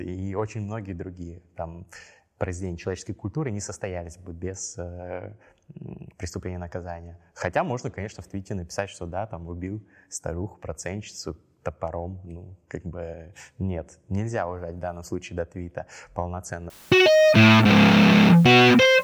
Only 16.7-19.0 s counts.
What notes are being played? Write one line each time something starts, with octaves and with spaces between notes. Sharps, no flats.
F#4
D#5
A2
G#2 F3
B3 F#4
C5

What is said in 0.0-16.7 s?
И очень многие другие там произведения человеческой культуры не состоялись бы без э, преступления наказания. Хотя можно, конечно, в твите написать, что да, там убил старуху, процентщицу, топором, ну, как бы нет, нельзя ужать в данном случае до твита полноценно.